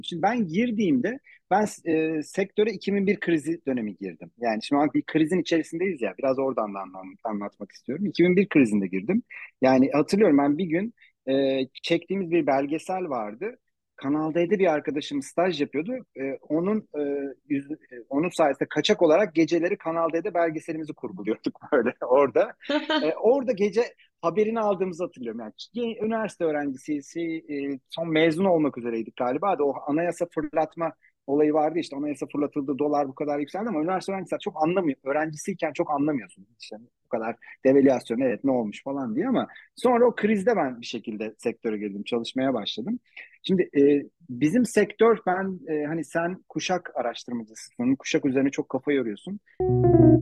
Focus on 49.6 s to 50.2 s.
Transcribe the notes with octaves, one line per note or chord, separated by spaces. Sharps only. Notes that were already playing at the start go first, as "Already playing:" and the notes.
Already playing: C#2 F#4
B2
C#2 F4
E4
B2 D#4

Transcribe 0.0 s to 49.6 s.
Şimdi ben girdiğimde ben e, sektöre 2001 krizi dönemi girdim. Yani şimdi bir krizin içerisindeyiz ya biraz oradan da anlatmak istiyorum. 2001 krizinde girdim. Yani hatırlıyorum ben bir gün e, çektiğimiz bir belgesel vardı. Kanal D'de bir arkadaşım staj yapıyordu. E, onun e, yüz, e, onun sayesinde kaçak olarak geceleri Kanal D'de belgeselimizi kurguluyorduk böyle orada. e, orada gece haberini aldığımızı hatırlıyorum. Yani üniversite öğrencisi e, son mezun olmak üzereydik galiba da o anayasa fırlatma olayı vardı işte anayasa fırlatıldı dolar bu kadar yükseldi ama üniversite öğrencisi çok anlamıyor. Öğrencisiyken çok anlamıyorsun. İşte bu kadar devalüasyon evet ne olmuş falan diye ama sonra o krizde ben bir şekilde sektöre girdim çalışmaya başladım. Şimdi e, bizim sektör ben e, hani sen kuşak araştırmacısısın kuşak üzerine çok kafa yoruyorsun.